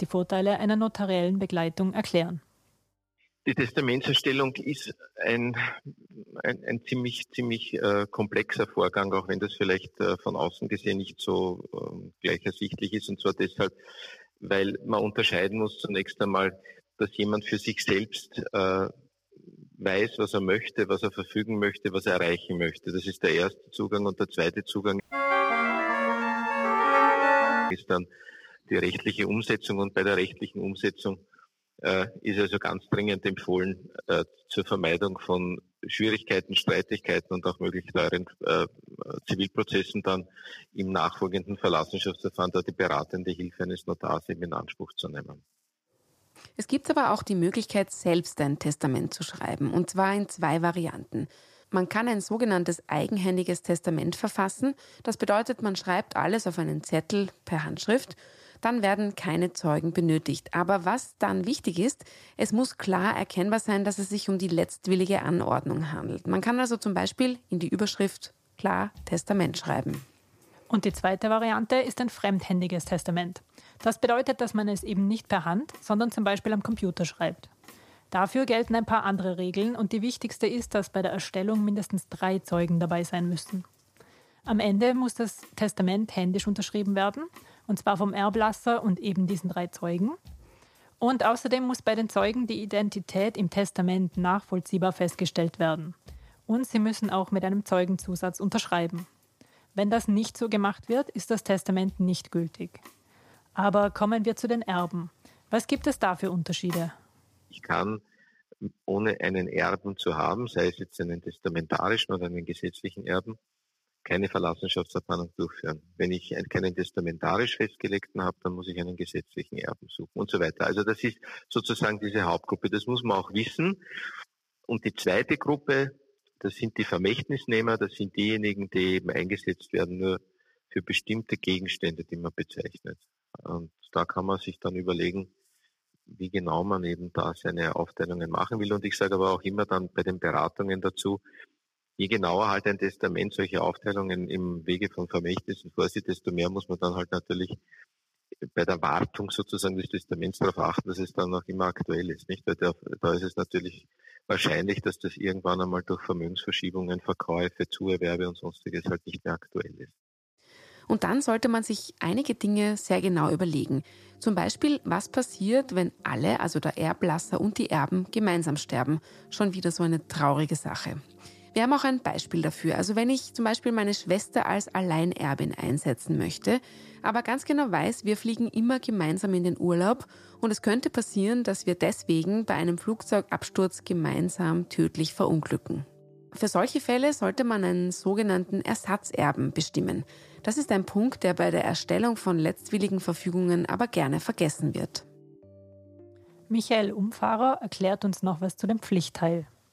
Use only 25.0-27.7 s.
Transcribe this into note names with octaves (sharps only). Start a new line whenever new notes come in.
C#4 F5
G4 G5
A#3 F5
E4 E5
D5
A#3 C#5
A#3 A#4
A5
A#3
A5
A#3 C#5
G4 A4
A#4
C#4
A4
C#4
A#4
D4 A5
A#3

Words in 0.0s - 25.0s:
die Vorteile einer notariellen Begleitung erklären. Die Testamentserstellung ist ein, ein, ein ziemlich, ziemlich äh, komplexer Vorgang, auch wenn das vielleicht äh, von außen gesehen nicht so äh, gleich ersichtlich ist. Und zwar deshalb, weil man unterscheiden muss zunächst einmal, dass jemand für sich selbst äh, weiß, was er möchte, was er verfügen möchte, was er erreichen möchte. Das ist der erste Zugang. Und der zweite Zugang